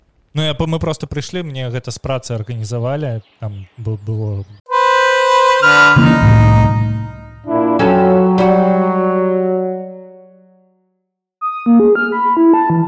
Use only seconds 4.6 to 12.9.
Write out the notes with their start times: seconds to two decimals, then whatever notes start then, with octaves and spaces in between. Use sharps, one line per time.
4.69 B4 C5
5.63 D3 B4 F6
5.96 C#3 E3 A#3 D#4
6.21 C2 A2
7.47 A#2 D4 E4
7.79 F2 F#3 C#4 A4
8.38 G3 F#4
11.41 D#6
11.66 A#3
11.80 G#4
11.95 F6
12.12 B5
12.37 E4
12.54 A5
12.70 E3